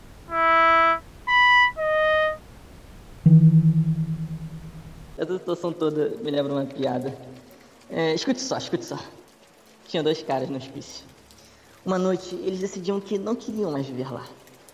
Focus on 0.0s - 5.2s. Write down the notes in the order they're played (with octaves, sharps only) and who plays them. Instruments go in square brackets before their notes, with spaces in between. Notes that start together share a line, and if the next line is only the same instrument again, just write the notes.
[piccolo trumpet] E4
B5
D#5
[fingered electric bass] D#3 E3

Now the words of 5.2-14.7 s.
Essa situação toda me lembra uma piada. É, escute só, escute só. Tinha dois caras no hospício. Uma noite, eles decidiam que não queriam mais viver lá.